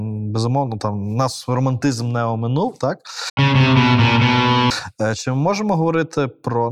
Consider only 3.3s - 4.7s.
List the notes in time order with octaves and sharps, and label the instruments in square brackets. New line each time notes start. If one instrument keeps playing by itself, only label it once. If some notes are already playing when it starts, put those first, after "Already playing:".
[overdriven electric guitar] C#3
C3
B2
A#2
B2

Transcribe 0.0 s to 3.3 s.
безумовно, там нас романтизм не оминув, так?